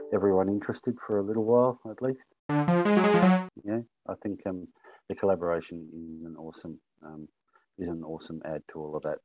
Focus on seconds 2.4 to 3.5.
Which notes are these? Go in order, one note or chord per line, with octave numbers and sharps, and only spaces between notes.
D3
F3
G#3
F#3
G#3
F3
F#3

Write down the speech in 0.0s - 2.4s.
Everyone interested for a little while at least.